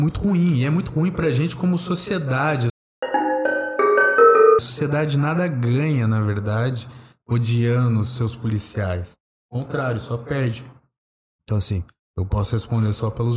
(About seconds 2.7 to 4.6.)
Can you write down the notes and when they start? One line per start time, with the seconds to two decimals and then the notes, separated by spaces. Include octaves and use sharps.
3.02 C5
3.14 D#4
3.45 C#5
3.79 G#4
3.97 C#5
4.18 A#4
4.35 A4